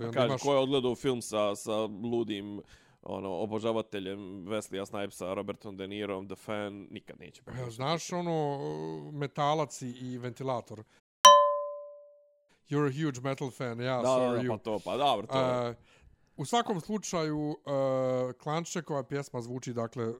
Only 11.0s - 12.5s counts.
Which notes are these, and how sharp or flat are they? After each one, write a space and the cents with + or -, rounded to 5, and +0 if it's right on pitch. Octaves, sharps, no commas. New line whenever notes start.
D5 -15 C6 -35